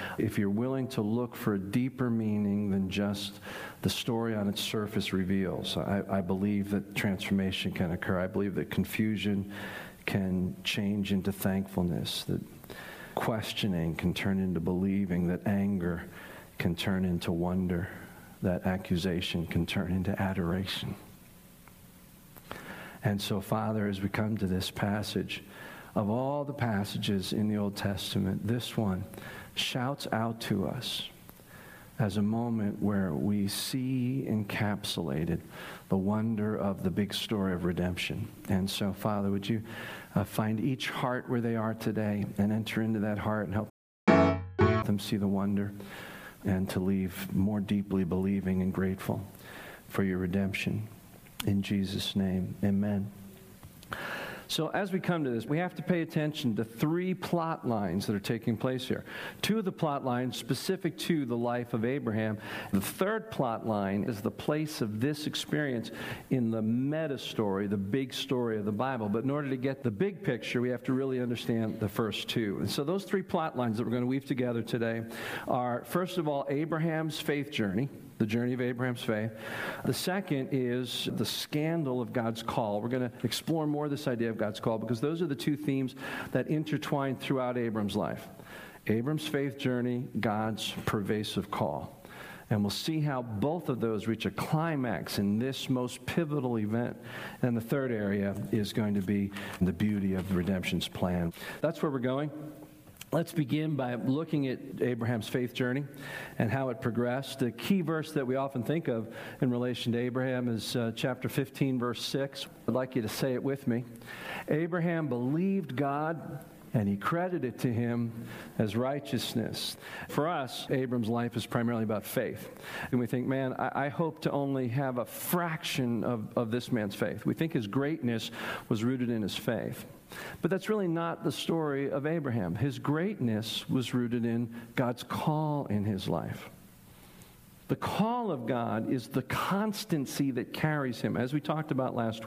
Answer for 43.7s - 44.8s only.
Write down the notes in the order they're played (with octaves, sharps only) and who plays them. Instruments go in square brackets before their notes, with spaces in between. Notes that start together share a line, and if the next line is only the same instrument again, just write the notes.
[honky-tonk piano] F#2 E3 A3
A2 A3 F#4